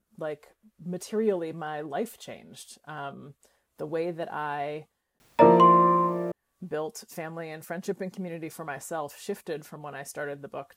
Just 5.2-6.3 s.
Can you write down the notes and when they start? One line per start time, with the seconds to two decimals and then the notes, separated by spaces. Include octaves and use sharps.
5.39 F3 A#3 E4 A#4 D5 A#5
5.60 C6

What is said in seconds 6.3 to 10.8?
built family and friendship and community for myself shifted from when I started the book